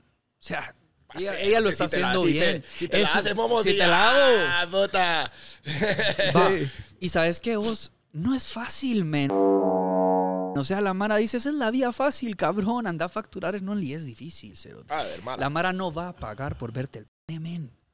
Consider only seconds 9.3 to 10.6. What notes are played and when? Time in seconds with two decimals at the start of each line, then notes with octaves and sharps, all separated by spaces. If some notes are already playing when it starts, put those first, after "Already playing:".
Already playing: G2
9.59 F#2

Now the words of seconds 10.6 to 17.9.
O sea, la Mara dice, esa es la vía fácil, cabrón. Anda a facturar en Only es difícil, cerote. A ver, Mara. La Mara no va a pagar por verte el pene, men.